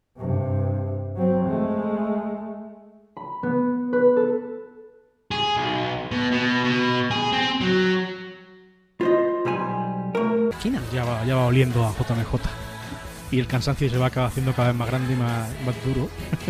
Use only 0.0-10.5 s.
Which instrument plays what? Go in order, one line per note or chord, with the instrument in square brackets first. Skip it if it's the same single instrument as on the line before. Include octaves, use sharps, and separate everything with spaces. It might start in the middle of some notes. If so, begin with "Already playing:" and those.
[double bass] G2 C3
F#3 C4
G#3 A3
[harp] B5
B3
B4
A4
[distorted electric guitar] G#4
B1
B2
B2
B2
G#4
C4
F#3
[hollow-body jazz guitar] F4 C5 D#5
B1 G3 C5 G#5
A3 A#4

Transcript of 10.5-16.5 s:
esquina. Ya va, ya va oliendo a JMJ. Y el cansancio se va haciendo cada vez más grande y más, más duro